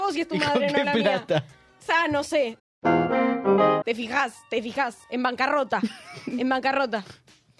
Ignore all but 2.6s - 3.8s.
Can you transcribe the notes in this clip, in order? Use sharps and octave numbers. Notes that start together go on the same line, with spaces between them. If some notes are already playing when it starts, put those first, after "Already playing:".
E2 G#2 B2 F4 F5
A#3 C4
D2 G#2 G3
D#3 C4 G#4 D#5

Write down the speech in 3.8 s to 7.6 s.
te fijas, te fijas. En bancarrota. en bancarrota.